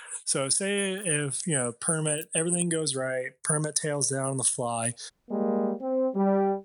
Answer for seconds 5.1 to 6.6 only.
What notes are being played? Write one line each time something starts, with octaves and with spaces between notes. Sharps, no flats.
G3 G#3 A#3
C4
G3